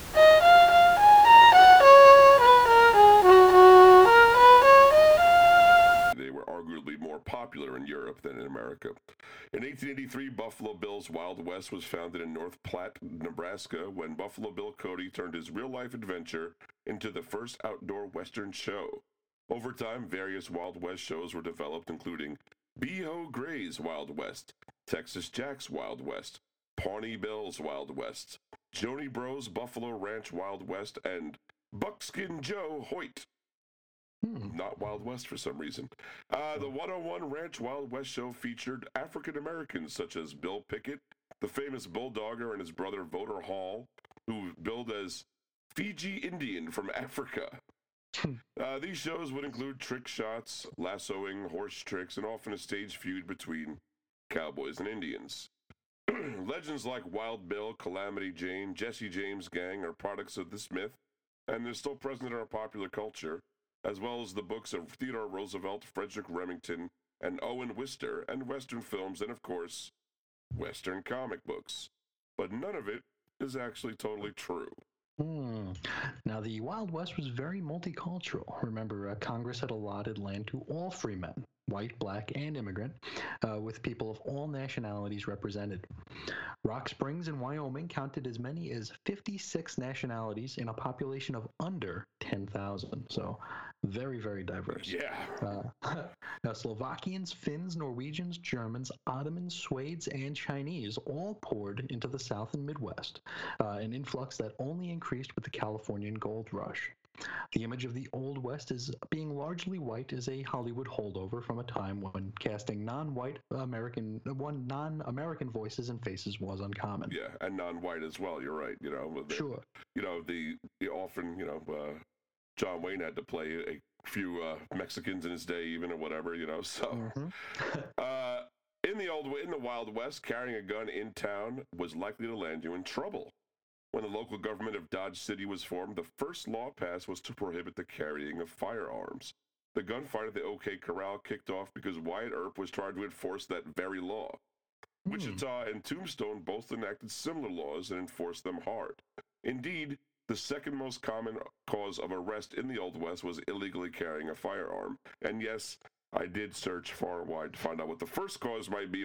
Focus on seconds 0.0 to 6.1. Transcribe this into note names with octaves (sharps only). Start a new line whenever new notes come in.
D#5
F5
F5
G#5
A#5
F#5
C#5
B4
A#4
G#4
F#4
F#4
A#4
B4
C#5
D#5
F5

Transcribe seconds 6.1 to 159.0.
They were arguably more popular in Europe than in America. In 1883, Buffalo Bill's Wild West was founded in North Platte, Nebraska, when Buffalo Bill Cody turned his real life adventure into the first outdoor Western show. Over time, various Wild West shows were developed, including B.O. Gray's Wild West, Texas Jack's Wild West, Pawnee Bill's Wild West, Jones Bros Buffalo Ranch Wild West, and Buckskin Joe Hoyt. Hmm. Not Wild West for some reason. Uh, the 101 Ranch Wild West show featured African Americans such as Bill Pickett, the famous Bulldogger, and his brother Voter Hall, who billed as Fiji Indian from Africa. Uh, these shows would include trick shots, lassoing, horse tricks, and often a stage feud between cowboys and Indians. Legends like Wild Bill, Calamity Jane, Jesse James Gang are products of this myth, and they're still present in our popular culture, as well as the books of Theodore Roosevelt, Frederic Remington, and Owen Wister, and Western films, and of course, Western comic books. But none of it is actually totally true. Hmm. Now, the Wild West was very multicultural. Remember, uh, Congress had allotted land to all free men, white, black, and immigrant, uh, with people of all nationalities represented. Rock Springs in Wyoming counted as many as 56 nationalities in a population of under 10,000. So, very, very diverse. Yeah. Uh, now, Slovakians, Finns, Norwegians, Germans, Ottomans, Swedes, and Chinese all poured into the South and Midwest, uh, an influx that only increased with the Californian gold rush. The image of the Old West as being largely white is a Hollywood holdover from a time when casting non-white American, one non-American voices and faces was uncommon. Yeah, and non-white as well. You're right. You know, the, Sure. You know, the, the often, you know, uh, John Wayne had to play a few uh, Mexicans in his day, even or whatever. You know, so Mhm. uh, in the old in the Wild West, carrying a gun in town was likely to land you in trouble. When the local government of Dodge City was formed, the first law passed was to prohibit the carrying of firearms. The gunfight at the OK Corral kicked off because Wyatt Earp was trying to enforce that very law. Hmm. Wichita and Tombstone both enacted similar laws and enforced them hard. Indeed, the second most common cause of arrest in the Old West was illegally carrying a firearm. And yes, I did search far and wide to find out what the first cause might be,